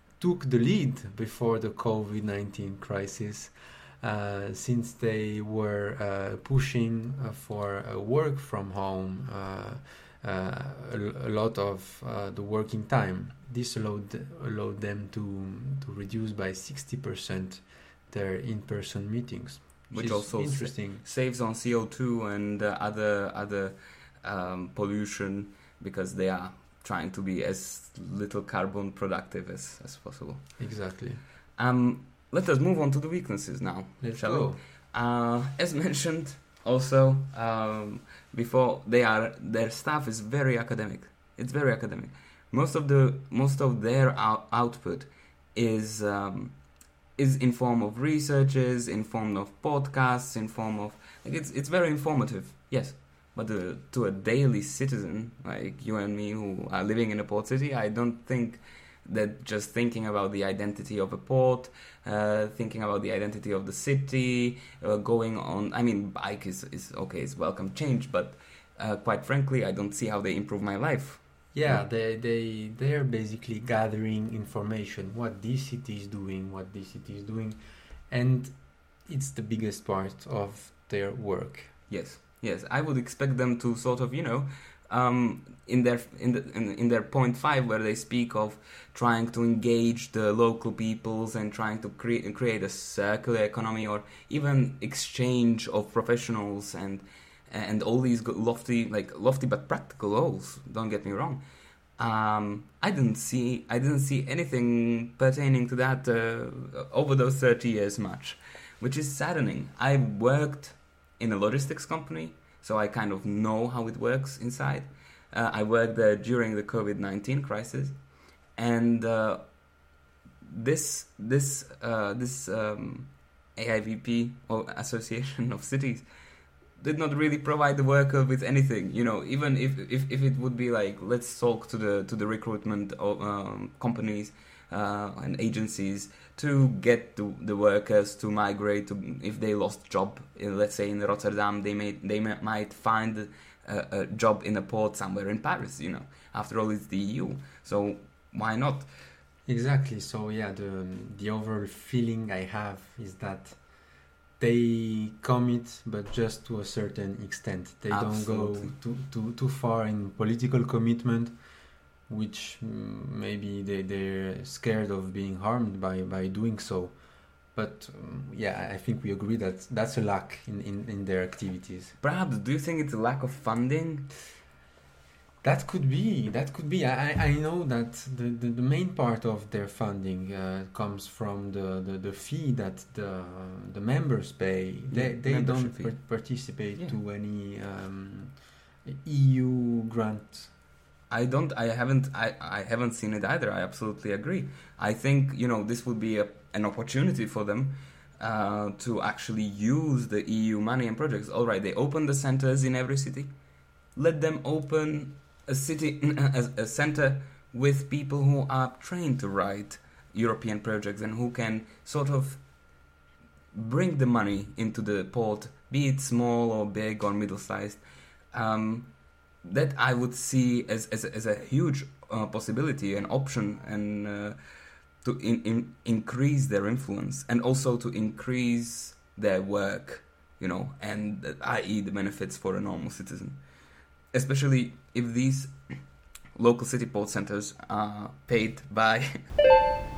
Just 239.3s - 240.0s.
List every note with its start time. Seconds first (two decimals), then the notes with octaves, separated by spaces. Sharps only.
239.39 D5
239.44 C5
239.50 A5